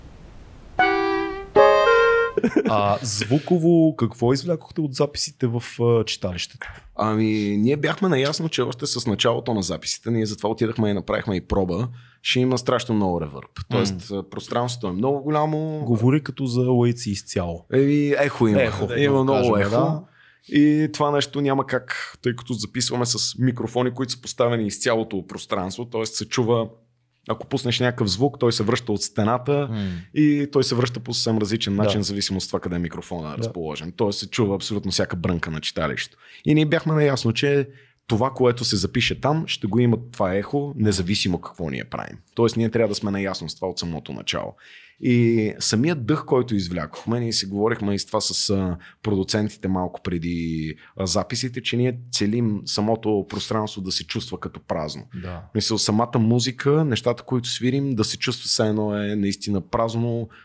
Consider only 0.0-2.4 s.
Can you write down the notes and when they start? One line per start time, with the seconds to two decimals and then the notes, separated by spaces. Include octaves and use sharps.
0.79 E4 G4 F#5
1.56 G#4 C5 C#5 D#5
1.86 A#4